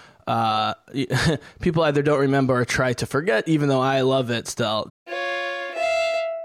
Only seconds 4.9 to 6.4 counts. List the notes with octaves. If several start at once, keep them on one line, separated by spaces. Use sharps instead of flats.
F4 C#5
E5 F5